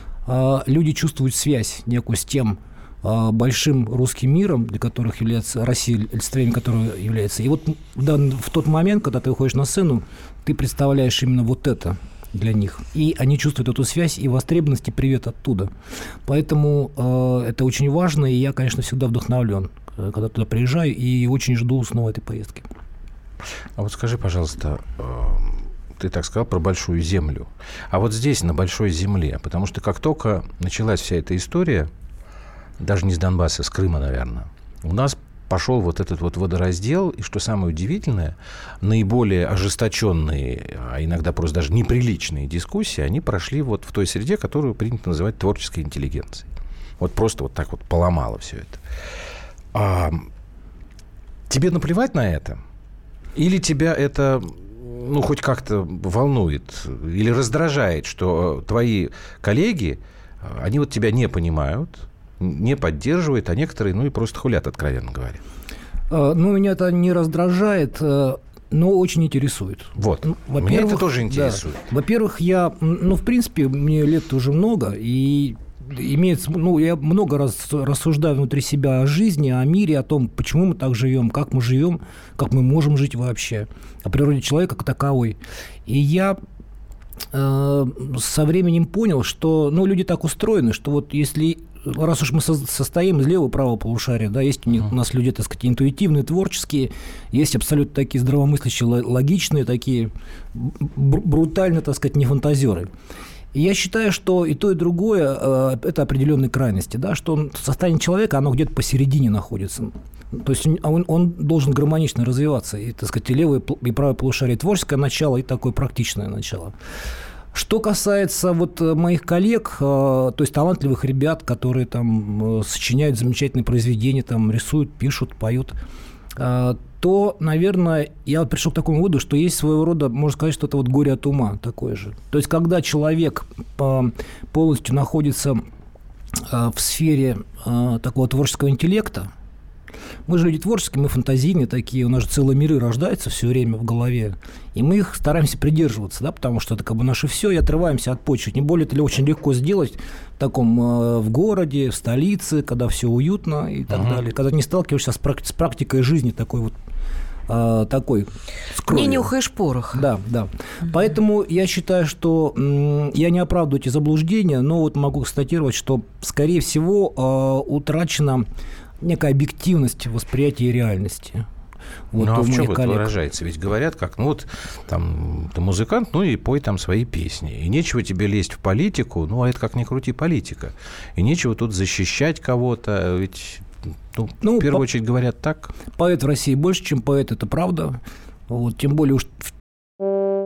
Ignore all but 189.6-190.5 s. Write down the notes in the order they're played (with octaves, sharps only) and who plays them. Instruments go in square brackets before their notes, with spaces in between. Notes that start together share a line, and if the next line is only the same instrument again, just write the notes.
[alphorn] G3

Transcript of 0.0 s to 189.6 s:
э, люди чувствуют связь некую с тем, э, большим русским миром, для которых является Россия, олицетворением которого является. И вот да, в тот момент, когда ты выходишь на сцену, ты представляешь именно вот это– для них. И они чувствуют эту связь и востребованность, и привет оттуда. Поэтому э, это очень важно, и я, конечно, всегда вдохновлен, э, когда туда приезжаю, и очень жду снова этой поездки. А вот скажи, пожалуйста, э, ты так сказал про большую землю. А вот здесь, на большой земле, потому что как только началась вся эта история, даже не с Донбасса, с Крыма, наверное, у нас пошел вот этот вот водораздел, и что самое удивительное, наиболее ожесточенные, а иногда просто даже неприличные дискуссии, они прошли вот в той среде, которую принято называть творческой интеллигенцией. Вот просто вот так вот поломало все это. А, Тебе наплевать на это? Или тебя это ну, хоть как-то волнует или раздражает, что твои коллеги, они вот тебя не понимают, не поддерживают, а некоторые, ну, и просто хулят, откровенно говоря. Э, ну, меня это не раздражает, э, но очень интересует. Вот. Ну, Меня это тоже интересует. Да. Во-первых, я, ну, в принципе, мне лет уже много, и имеется, ну, я много раз рассуждаю внутри себя о жизни, о мире, о том, почему мы так живем, как мы живем, как мы можем жить вообще, о природе человека как таковой. И я э, со временем понял, что ну, люди так устроены, что вот если раз уж мы состоим из левого и правого полушария, да, есть у, нас люди, так сказать, интуитивные, творческие, есть абсолютно такие здравомыслящие, логичные, такие брутально, так сказать, не фантазеры. И я считаю, что и то, и другое э,– это определенные крайности, да, что состояние человека, оно где-то посередине находится. То есть он, он должен гармонично развиваться, и, так сказать, и левое, и правое полушарие творческое начало, и такое практичное начало. Что касается вот э, моих коллег, э, то есть талантливых ребят, которые там сочиняют замечательные произведения, там рисуют, пишут, поют, то, наверное, я пришел к такому выводу, что есть своего рода, можно сказать, что это вот горе от ума такое же. То есть, когда человек полностью находится в сфере такого творческого интеллекта, мы же люди творческие, мы фантазийные такие, у нас же целые миры рождаются все время в голове, и мы их стараемся придерживаться, да, потому что это как бы наше все, и отрываемся от почвы. Тем более это очень легко сделать в таком э, в городе, в столице, когда все уютно и так uh-huh. далее, когда не сталкиваешься с, практи- с практикой жизни такой вот э, такой Не нюхаешь порох. Да, да. Mm-hmm. Поэтому я считаю, что м, я не оправдываю эти заблуждения, но вот могу констатировать, что, скорее всего, э, утрачена некая объективность восприятия реальности. Вот ну, а в чем это коллег. выражается? Ведь говорят, как, ну вот, там, ты музыкант, ну и пой там свои песни. И нечего тебе лезть в политику, ну, а это как ни крути политика. И нечего тут защищать кого-то, ведь, ну, ну в первую по- очередь говорят так. Поэт в России больше, чем поэт, это правда. Вот, тем более уж в